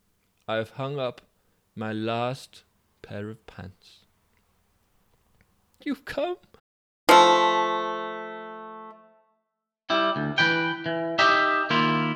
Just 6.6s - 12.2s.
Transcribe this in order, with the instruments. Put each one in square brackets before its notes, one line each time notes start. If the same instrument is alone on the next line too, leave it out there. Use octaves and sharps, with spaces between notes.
[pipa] F3 A3
[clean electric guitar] G3 E4
D2
E3 B4 G5
E3
D#4 G4 D#5 E5
D#3 A#3 E4 F4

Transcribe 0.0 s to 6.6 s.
I have hung up my last pair of pants. You've come